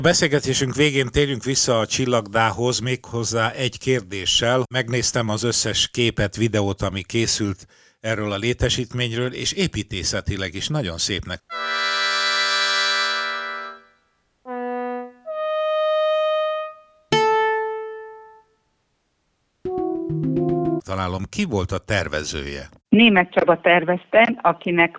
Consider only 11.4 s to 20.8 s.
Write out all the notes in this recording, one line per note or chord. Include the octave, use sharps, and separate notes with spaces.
A#3 G4 B4 D5 E5
B3
D#5
A4
F#4
E4
F#4
D#3
C4
F4
F4
E4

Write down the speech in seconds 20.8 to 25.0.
találom. Ki volt a tervezője? Német Csaba tervezte, akinek